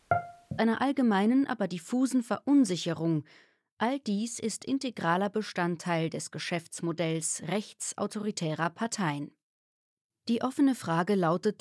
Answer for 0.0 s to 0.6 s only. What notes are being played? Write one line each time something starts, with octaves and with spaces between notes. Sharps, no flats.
F5